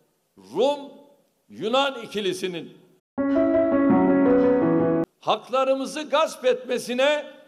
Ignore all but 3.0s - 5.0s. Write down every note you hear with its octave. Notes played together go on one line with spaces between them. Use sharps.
C#4
E4
E4
C#4
F#3
C#4
B3
B3
E3
E3